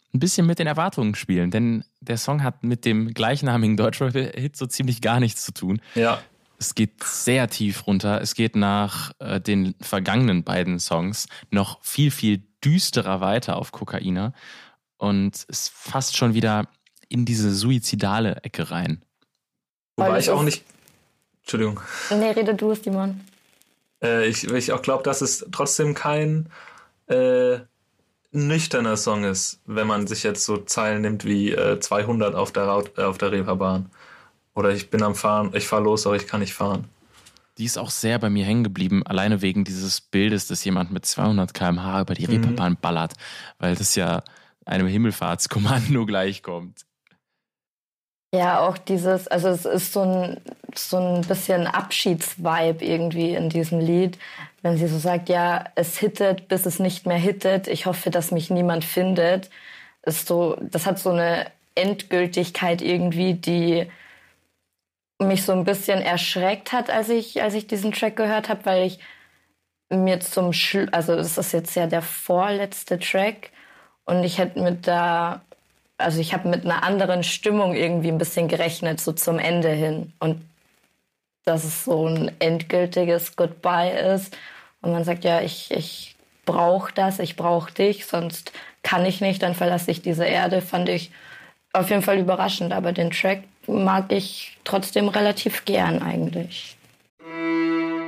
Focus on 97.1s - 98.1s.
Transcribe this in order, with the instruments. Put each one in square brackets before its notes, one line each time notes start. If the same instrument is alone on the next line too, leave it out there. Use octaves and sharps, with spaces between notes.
[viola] E3 E4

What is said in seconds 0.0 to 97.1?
Ein bisschen mit den Erwartungen spielen, denn der Song hat mit dem gleichnamigen Deutschrap-Hit so ziemlich gar nichts zu tun. Ja. Es geht sehr tief runter. Es geht nach äh, den vergangenen beiden Songs noch viel, viel düsterer weiter auf Kokaina und ist fast schon wieder in diese suizidale Ecke rein. Wobei ich es auch nicht. Entschuldigung. Nee, rede du es, Dimon. Äh, ich, ich auch glaube, dass es trotzdem kein äh, nüchterner Song ist, wenn man sich jetzt so Zeilen nimmt wie äh, 200 auf der, Raut, äh, auf der Reeperbahn. Oder ich bin am Fahren, ich fahr los, aber ich kann nicht fahren. Die ist auch sehr bei mir hängen geblieben, alleine wegen dieses Bildes, dass jemand mit 200 km/h über die Reeperbahn ballert, weil das ja einem Himmelfahrtskommando gleichkommt. Ja, auch dieses, also es ist so ein, so ein bisschen Abschiedsvibe irgendwie in diesem Lied, wenn sie so sagt, ja, es hittet, bis es nicht mehr hittet, ich hoffe, dass mich niemand findet, ist so, das hat so eine Endgültigkeit irgendwie, die mich so ein bisschen erschreckt hat, als ich, als ich diesen Track gehört habe, weil ich mir zum Schlu also es ist jetzt ja der vorletzte Track und ich hätte mit da also ich habe mit einer anderen Stimmung irgendwie ein bisschen gerechnet, so zum Ende hin. Und dass es so ein endgültiges Goodbye ist. Und man sagt, ja, ich, ich brauche das, ich brauche dich, sonst kann ich nicht, dann verlasse ich diese Erde, fand ich auf jeden Fall überraschend. Aber den Track mag ich trotzdem relativ gern eigentlich.